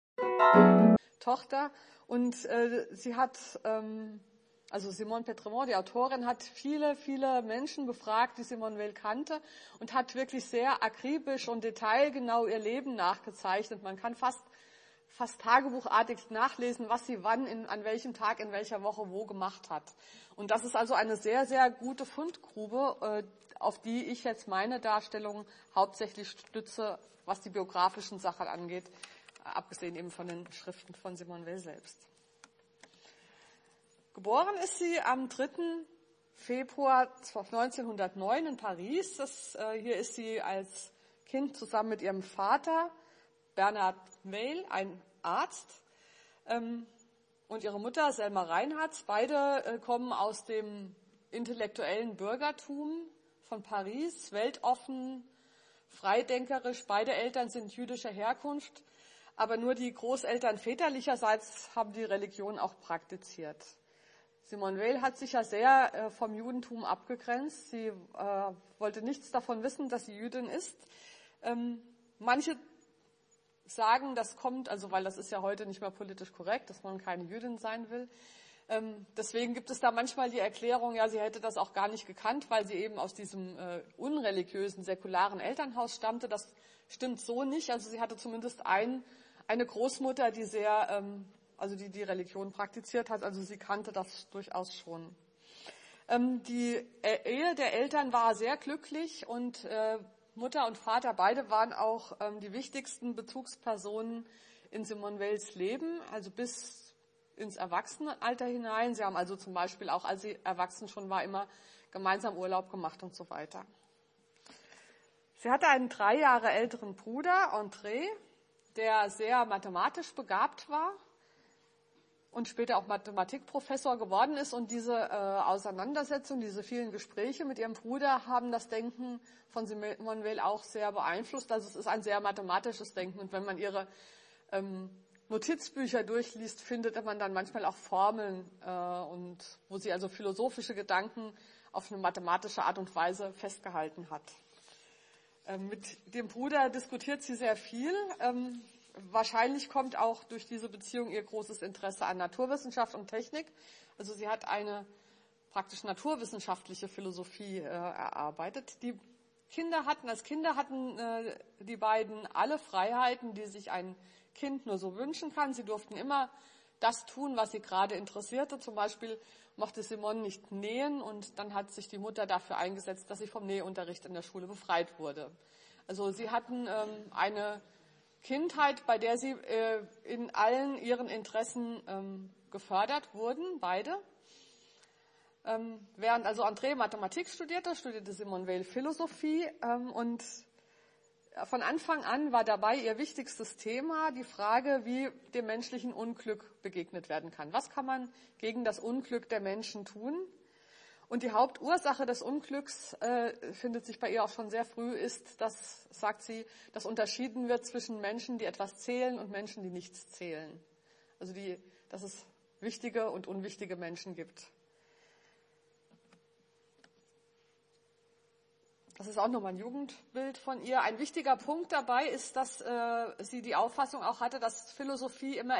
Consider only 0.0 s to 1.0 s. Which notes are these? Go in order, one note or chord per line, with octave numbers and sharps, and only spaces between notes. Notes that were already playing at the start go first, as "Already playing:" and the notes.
F#4 B4
E5 A5 A#5 C6 F6
F#3 B3 D4 E4 F#4 G#4
A3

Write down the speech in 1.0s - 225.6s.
Tochter. Und äh, sie hat, ähm, also Simone Petremont, die Autorin, hat viele, viele Menschen befragt, die Simone Weil kannte und hat wirklich sehr akribisch und detailgenau ihr Leben nachgezeichnet. Man kann fast fast tagebuchartig nachlesen, was sie wann, in, an welchem Tag, in welcher Woche wo gemacht hat. Und das ist also eine sehr, sehr gute Fundgrube, äh, auf die ich jetzt meine Darstellung hauptsächlich stütze, was die biografischen Sachen angeht, abgesehen eben von den Schriften von Simone Weil selbst. Geboren ist sie am 3. Februar 1909 in Paris. Das, äh, hier ist sie als Kind zusammen mit ihrem Vater Bernhard Weil, ein Arzt, ähm, und ihre Mutter Selma Reinhardt. Beide äh, kommen aus dem intellektuellen Bürgertum von Paris, weltoffen, freidenkerisch. Beide Eltern sind jüdischer Herkunft, aber nur die Großeltern väterlicherseits haben die Religion auch praktiziert. Simone Weil hat sich ja sehr äh, vom Judentum abgegrenzt. Sie äh, wollte nichts davon wissen, dass sie Jüdin ist. Ähm, manche sagen, das kommt, also weil das ist ja heute nicht mehr politisch korrekt, dass man keine Jüdin sein will. Ähm, deswegen gibt es da manchmal die Erklärung, ja, sie hätte das auch gar nicht gekannt, weil sie eben aus diesem äh, unreligiösen, säkularen Elternhaus stammte. Das stimmt so nicht. Also sie hatte zumindest ein, eine Großmutter, die sehr, ähm, also die die Religion praktiziert hat. Also sie kannte das durchaus schon. Ähm, die e-, Ehe der Eltern war sehr glücklich und äh, Mutter und Vater, beide waren auch ähm, die wichtigsten Bezugspersonen in Simone Wells Leben, also bis ins Erwachsenenalter hinein. Sie haben also zum Beispiel auch, als sie erwachsen schon war, immer gemeinsam Urlaub gemacht und so weiter. Sie hatte einen drei Jahre älteren Bruder, André, der sehr mathematisch begabt war und später auch Mathematikprofessor geworden ist. Und diese äh, Auseinandersetzung, diese vielen Gespräche mit ihrem Bruder haben das Denken von Simone Weil auch sehr beeinflusst. Also es ist ein sehr mathematisches Denken. Und wenn man ihre ähm, Notizbücher durchliest, findet man dann manchmal auch Formeln äh, und wo sie also philosophische Gedanken auf eine mathematische Art und Weise festgehalten hat. Ähm, mit dem Bruder diskutiert sie sehr viel. Ähm, wahrscheinlich kommt auch durch diese Beziehung ihr großes Interesse an Naturwissenschaft und Technik. Also sie hat eine praktisch naturwissenschaftliche Philosophie äh, erarbeitet. Die Kinder hatten, als Kinder hatten äh, die beiden alle Freiheiten, die sich ein Kind nur so wünschen kann. Sie durften immer das tun, was sie gerade interessierte. Zum Beispiel mochte Simone nicht nähen und dann hat sich die Mutter dafür eingesetzt, dass sie vom Nähunterricht in der Schule befreit wurde. Also sie hatten ähm, eine Kindheit, bei der sie äh, in allen ihren Interessen ähm, gefördert wurden, beide. Ähm, während also André Mathematik studierte, studierte Simone Weil Philosophie ähm, und von Anfang an war dabei ihr wichtigstes Thema die Frage, wie dem menschlichen Unglück begegnet werden kann. Was kann man gegen das Unglück der Menschen tun? Und die Hauptursache des Unglücks äh, findet sich bei ihr auch schon sehr früh, ist, dass, sagt sie, dass unterschieden wird zwischen Menschen, die etwas zählen und Menschen, die nichts zählen. Also die, dass es wichtige und unwichtige Menschen gibt. Das ist auch nochmal ein Jugendbild von ihr. Ein wichtiger Punkt dabei ist, dass äh, sie die Auffassung auch hatte, dass Philosophie immer